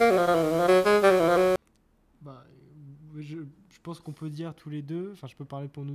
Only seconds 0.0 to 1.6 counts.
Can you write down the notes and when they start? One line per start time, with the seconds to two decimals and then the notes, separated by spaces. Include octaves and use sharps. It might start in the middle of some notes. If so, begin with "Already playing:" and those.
0.01 A#3
0.11 F#3
0.17 F3
0.28 F3
0.35 E3
0.43 D#3
0.51 E3
0.60 F3
0.68 F#3
0.85 G#3
1.03 G3
1.11 F#3
1.20 E3
1.28 F3
1.37 F#3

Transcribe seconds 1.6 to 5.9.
Bah, je, je pense qu'on peut dire tous les deux, enfin je peux parler pour nous